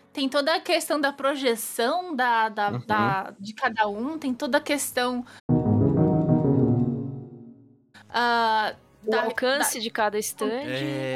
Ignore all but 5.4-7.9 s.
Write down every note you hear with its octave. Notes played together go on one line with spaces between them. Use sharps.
B2 D#3
G#2
C#3 E3
D#3 F#3
D#3 F#3
B2 D#3
C#3
B2
A#2 C#3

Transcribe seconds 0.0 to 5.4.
Tem toda a questão da projeção da, da, Uhum. da- de cada um, tem toda a questão